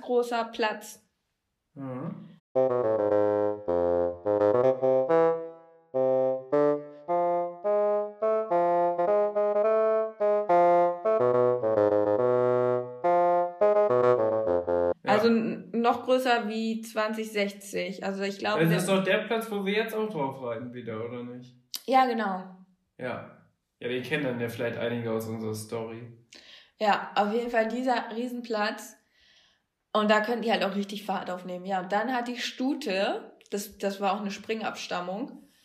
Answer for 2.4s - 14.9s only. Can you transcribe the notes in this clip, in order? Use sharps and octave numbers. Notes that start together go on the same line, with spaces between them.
C3
B2
A2
G#2
G#2
F2
G#2
G#2
B2
C3
C3
E3
C3
D3
F3
G#3
A3
F3
F3
G#3
G#3
G#3
A3
G#3
F3
A3
B2
B2
A2
G#2
G#2
G#2
B2
F3
G#3
G#3
B2
B2
A2
A2
F2
F2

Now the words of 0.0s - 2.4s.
großer Platz. Mhm.